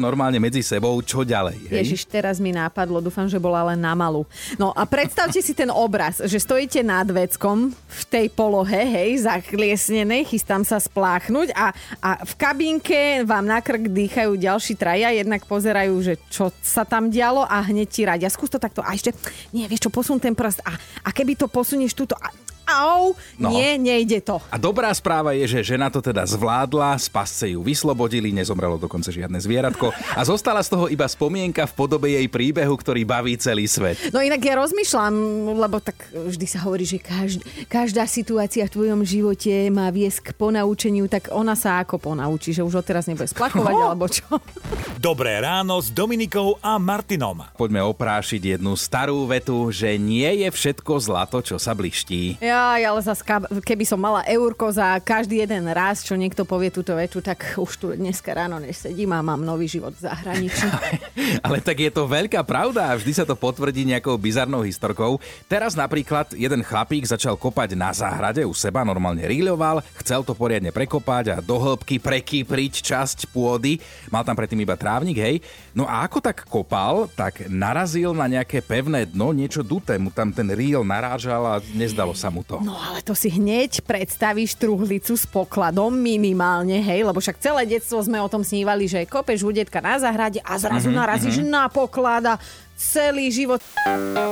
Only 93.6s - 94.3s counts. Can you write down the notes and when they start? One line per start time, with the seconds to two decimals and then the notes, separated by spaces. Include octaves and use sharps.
93.77 G#5
93.86 G2 G5
94.16 G#3 F5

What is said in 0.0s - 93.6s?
normálne medzi sebou, čo ďalej. Hej? Ježiš, teraz mi nápadlo, dúfam, že bola len na malú. No a predstavte si ten obraz, že stojíte nad veckom v tej polohe, hej, zakliesnenej, chystám sa spláchnuť a, a v kabínke vám na krk dýchajú ďalší traja, jednak pozerajú, že čo sa tam dialo a hneď ti radia. Skús to takto. A ešte, nie, vieš čo, posun ten prst. A, a keby to posunieš túto... A, au, No. nie, nejde to. A dobrá správa je, že žena to teda zvládla, z pasce ju vyslobodili, nezomrelo dokonca žiadne zvieratko a zostala z toho iba spomienka v podobe jej príbehu, ktorý baví celý svet. No inak ja rozmýšľam, lebo tak vždy sa hovorí, že každá, každá situácia v tvojom živote má viesť k ponaučeniu, tak ona sa ako ponaučí, že už odteraz nebude splachovať, alebo čo? Dobré ráno s Dominikou a Martinom. Poďme oprášiť jednu starú vetu, že nie je všetko zlato, čo sa bliští. Ja, ale zas, keby som mala eurko za každý jeden raz, čo niekto povie túto vetu, tak už tu dneska ráno nesedím a mám nový život v zahraničí. Ale tak je to veľká pravda a vždy sa to potvrdí nejakou bizarnou historkou. Teraz napríklad jeden chlapík začal kopať na záhrade u seba, normálne riľoval, chcel to poriadne prekopať a do hĺbky prekýpriť časť pôdy. Mal tam predtým iba trávnik, hej. No a ako tak kopal, tak narazil na nejaké pevné dno, niečo duté mu tam ten rýl narážal a nezdalo sa mu to. No ale to si hneď predstavíš truhlicu s pokladom minimálne, hej, lebo však celé detstvo sme o tom snívali, že kopeš u detka na záhrade a zrazu mm-hmm, narazíš mm-hmm. na poklad a celý život